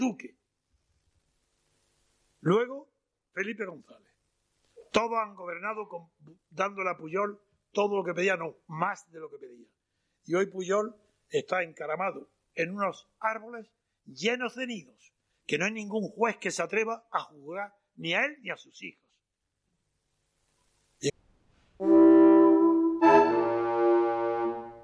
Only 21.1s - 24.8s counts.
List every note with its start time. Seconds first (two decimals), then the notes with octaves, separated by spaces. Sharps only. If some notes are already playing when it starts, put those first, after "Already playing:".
21.82 G3 E4
23.02 E2 E4 A5
23.25 A#2